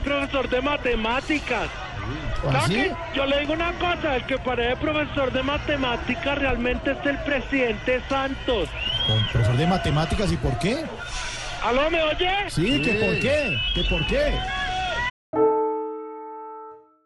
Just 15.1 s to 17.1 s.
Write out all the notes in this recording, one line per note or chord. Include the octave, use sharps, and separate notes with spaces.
D#4 A4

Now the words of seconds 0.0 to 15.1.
profesor de matemáticas. ¿Ah, ¿Sabe sí? Yo le digo una cosa, el que parece profesor de matemáticas realmente es el presidente Santos. Con profesor de matemáticas, ¿y por qué? ¿Aló, me oye? Sí, que por qué, que por qué.